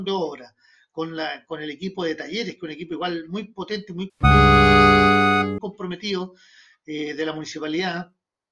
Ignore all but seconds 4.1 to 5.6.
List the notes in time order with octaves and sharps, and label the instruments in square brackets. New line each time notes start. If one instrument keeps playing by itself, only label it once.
[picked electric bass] C#2 [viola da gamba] G2 G#4 [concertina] F#5 D#6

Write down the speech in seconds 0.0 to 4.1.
de obra, con, la, con el equipo de talleres, que es un equipo igual muy potente, muy